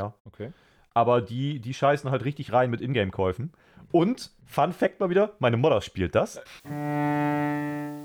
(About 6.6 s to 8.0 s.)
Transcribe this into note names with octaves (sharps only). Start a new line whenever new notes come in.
D3